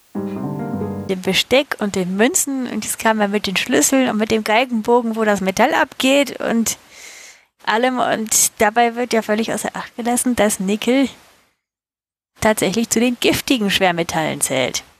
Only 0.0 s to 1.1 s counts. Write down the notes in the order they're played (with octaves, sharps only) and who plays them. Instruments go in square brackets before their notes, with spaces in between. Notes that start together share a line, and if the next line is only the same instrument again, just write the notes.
[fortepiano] G#2 [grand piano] G3
[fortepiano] C3
[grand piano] D3
[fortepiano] A#3
[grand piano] G2
[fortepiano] G#3